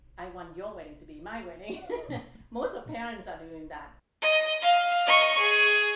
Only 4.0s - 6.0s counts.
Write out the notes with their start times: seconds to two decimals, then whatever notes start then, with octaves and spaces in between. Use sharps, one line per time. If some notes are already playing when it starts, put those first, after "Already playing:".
4.22 D#5
4.62 F5
5.06 D#5 C#6
5.39 G#4